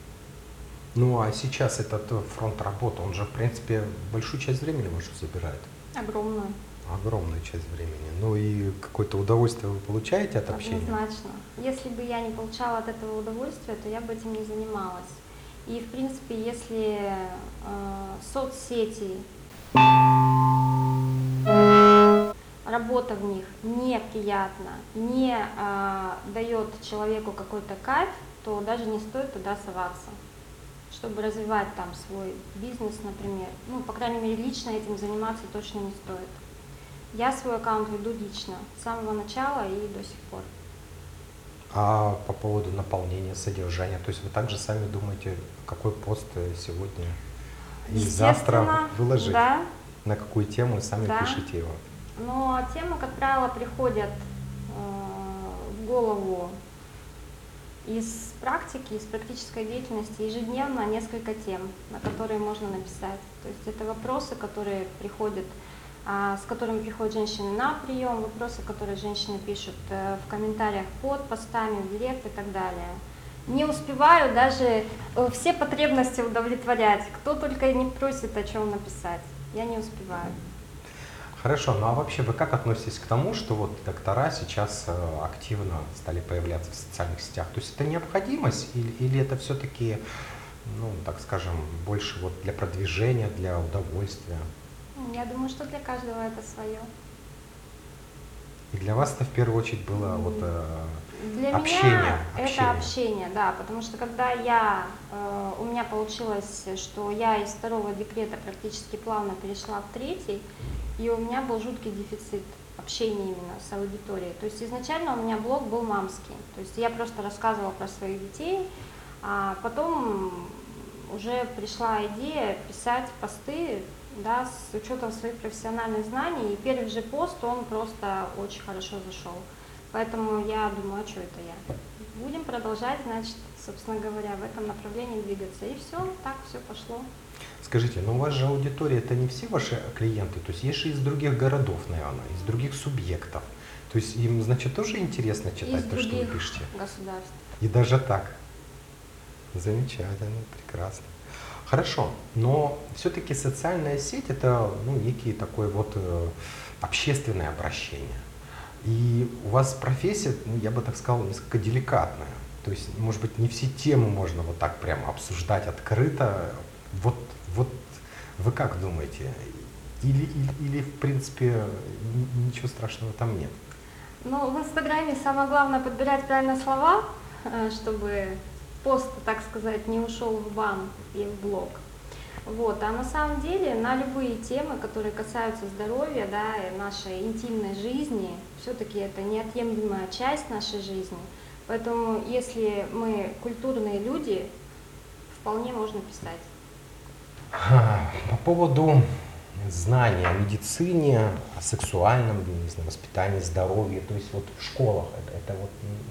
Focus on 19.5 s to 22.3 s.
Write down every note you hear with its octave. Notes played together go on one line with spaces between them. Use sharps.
C3 A5
G#3 E5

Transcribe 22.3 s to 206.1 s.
работа в них неприятна, не э, дает человеку какой-то кайф, то даже не стоит туда соваться, чтобы развивать там свой бизнес, например. Ну, по крайней мере, лично этим заниматься точно не стоит. Я свой аккаунт веду лично, с самого начала и до сих пор. А по поводу наполнения, содержания, то есть вы также сами думаете, какой пост сегодня И завтра выложить. Да, На какую тему сами Да. пишите его. Но темы, как правило, приходят э, в голову из практики, из практической деятельности ежедневно несколько тем, на которые можно написать. То есть это вопросы, которые приходят, а, с которыми приходят женщины на прием, вопросы, которые женщины пишут э, в комментариях под постами, в директ и так далее. Не успеваю даже э, все потребности удовлетворять. Кто только не просит о чем написать. Я не успеваю. Хорошо, ну а вообще вы как относитесь к тому, что вот доктора сейчас э, активно стали появляться в социальных сетях? То есть это необходимость или, или это все-таки, ну, так скажем, больше вот для продвижения, для удовольствия? Я думаю, что для каждого это свое. И для вас это в первую очередь было вот э, Для Общение, меня общение. это общение, да, потому что когда я, э, у меня получилось, что я из второго декрета практически плавно перешла в третий, и у меня был жуткий дефицит общения именно с аудиторией. То есть изначально у меня блог был мамский, то есть я просто рассказывала про своих детей, а потом уже пришла идея писать посты да, с учетом своих профессиональных знаний, и первый же пост, он просто очень хорошо зашел. Поэтому я думаю, а что это я? Будем продолжать, значит, собственно говоря, в этом направлении двигаться. И все, так все пошло. Скажите, ну у вас же аудитория, это не все ваши клиенты, то есть есть же из других городов, наверное, из других субъектов. То есть им, значит, тоже интересно читать Из то, что вы пишете. государств. И даже так. Замечательно, прекрасно. Хорошо, но все-таки социальная сеть это ну, некий такой вот э, общественное обращение. И у вас профессия, ну, я бы так сказал, несколько деликатная. То есть, может быть, не все темы можно вот так прямо обсуждать открыто. Вот, вот вы как думаете? Или, или, или в принципе, ничего страшного там нет? Ну, в Инстаграме самое главное подбирать правильно слова, э, чтобы пост, так сказать, не ушел в бан и в блог. Вот. А на самом деле на любые темы, которые касаются здоровья, да, и нашей интимной жизни, все-таки это неотъемлемая часть нашей жизни. Поэтому, если мы культурные люди, вполне можно писать. По поводу знания о медицине, о сексуальном не знаю, воспитании, здоровье, то есть вот в школах это, это вот